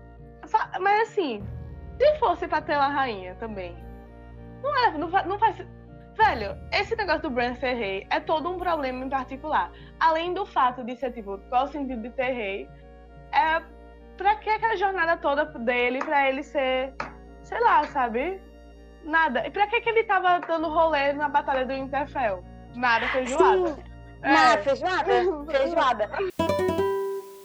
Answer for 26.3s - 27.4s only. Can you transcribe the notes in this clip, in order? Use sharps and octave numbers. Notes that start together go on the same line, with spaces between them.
E4
D5
F#4
E4
G4